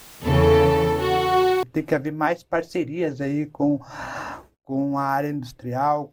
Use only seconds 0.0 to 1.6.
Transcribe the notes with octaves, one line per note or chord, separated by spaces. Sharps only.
E2 C#3 E3 A4
F#4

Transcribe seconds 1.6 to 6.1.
tem que haver mais parcerias aí com, com a área industrial,